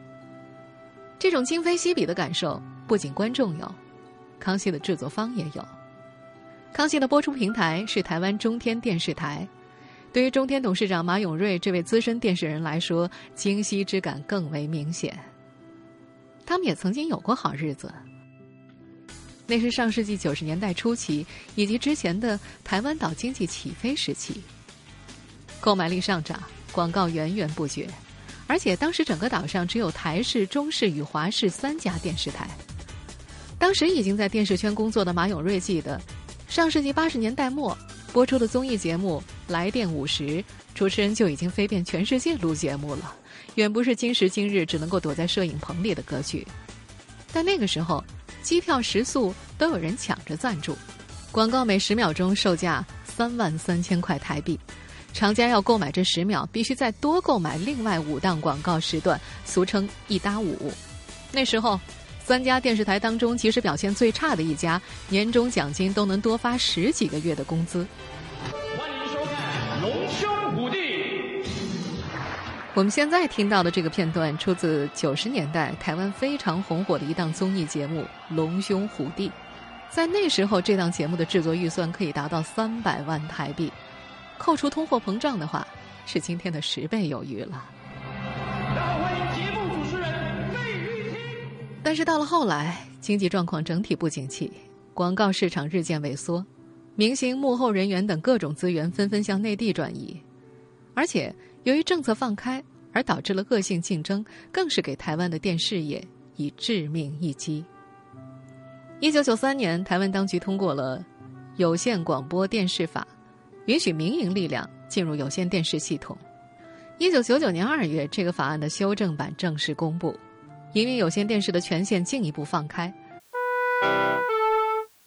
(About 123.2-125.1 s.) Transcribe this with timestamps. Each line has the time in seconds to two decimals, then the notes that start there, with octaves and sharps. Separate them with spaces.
123.34 B4
123.81 C3 E3 G3
124.29 A4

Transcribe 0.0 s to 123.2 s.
这种今非昔比的感受，不仅观众有，康熙的制作方也有。康熙的播出平台是台湾中天电视台，对于中天董事长马永瑞这位资深电视人来说，今昔之感更为明显。他们也曾经有过好日子。那是上世纪九十年代初期以及之前的台湾岛经济起飞时期，购买力上涨，广告源源不绝，而且当时整个岛上只有台式、中式与华式三家电视台。当时已经在电视圈工作的马永瑞记得，上世纪八十年代末播出的综艺节目《来电五十》，主持人就已经飞遍全世界录节目了，远不是今时今日只能够躲在摄影棚里的格局。但那个时候。机票、食宿都有人抢着赞助，广告每十秒钟售价三万三千块台币，厂家要购买这十秒，必须再多购买另外五档广告时段，俗称一搭五。那时候，三家电视台当中，即使表现最差的一家，年终奖金都能多发十几个月的工资。欢迎收看《龙兄虎弟我们现在听到的这个片段出自九十年代台湾非常红火的一档综艺节目《龙兄虎弟》。在那时候，这档节目的制作预算可以达到三百万台币，扣除通货膨胀的话，是今天的十倍有余了。欢迎节目主持人费玉清。但是到了后来，经济状况整体不景气，广告市场日渐萎缩，明星、幕后人员等各种资源纷纷向内地转移，而且由于政策放开而导致了恶性竞争，更是给台湾的电视业以致命一击。一九九三年，台湾当局通过了《有线广播电视法》，允许民营力量进入有线电视系统。一九九九年二月，这个法案的修正版正式公布，营运有线电视的权限进一步放开。